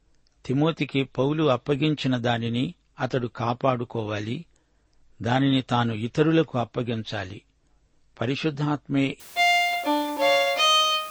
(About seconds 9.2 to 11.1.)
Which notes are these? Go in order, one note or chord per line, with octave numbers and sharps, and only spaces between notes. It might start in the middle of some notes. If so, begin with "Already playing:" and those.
F5
D4
C#5 F5
D#5